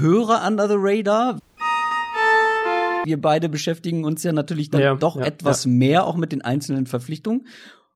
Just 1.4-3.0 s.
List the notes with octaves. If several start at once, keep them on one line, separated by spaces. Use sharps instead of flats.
A#5 D#6
A4 A5
F4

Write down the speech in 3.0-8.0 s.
Wir beide beschäftigen uns ja natürlich dann ja, doch ja, etwas mehr auch mit den einzelnen Verpflichtungen.